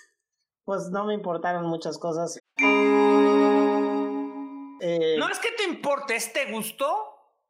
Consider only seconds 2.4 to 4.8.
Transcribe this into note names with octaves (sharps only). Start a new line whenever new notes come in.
G#3 C#4 A#5 B5 C7 D7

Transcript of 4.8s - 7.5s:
Eh, no es que te importes, ¿te gustó?